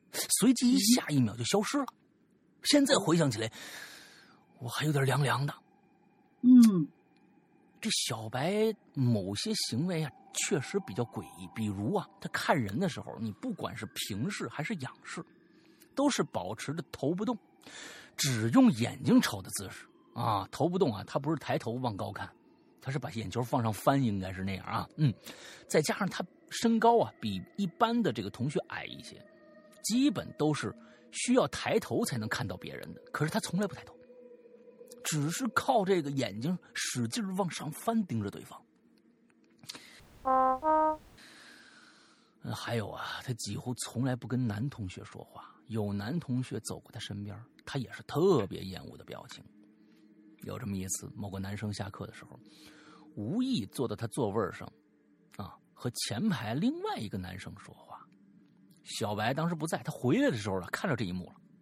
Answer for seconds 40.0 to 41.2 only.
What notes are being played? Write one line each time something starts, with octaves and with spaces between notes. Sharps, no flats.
C4
D#4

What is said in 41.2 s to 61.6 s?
还有啊，他几乎从来不跟男同学说话，有男同学走过他身边，他也是特别厌恶的表情。有这么一次，某个男生下课的时候，无意坐到他座位上，啊，和前排另外一个男生说话。小白当时不在，他回来的时候了，看到这一幕了，